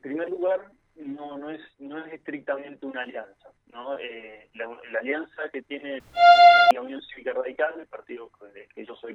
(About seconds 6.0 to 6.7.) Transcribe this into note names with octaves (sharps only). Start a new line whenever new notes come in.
F5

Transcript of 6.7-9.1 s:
la Unión Cívica Radical, el partido del que yo soy